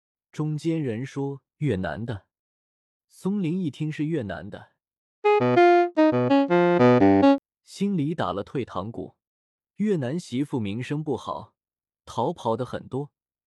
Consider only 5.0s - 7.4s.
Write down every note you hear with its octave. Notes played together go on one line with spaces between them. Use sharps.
G#4
B2
F4
D#4
B2
C#4
F3
B2
G2
C#4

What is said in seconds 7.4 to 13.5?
心里打了退堂鼓。越南媳妇名声不好，逃跑的很多，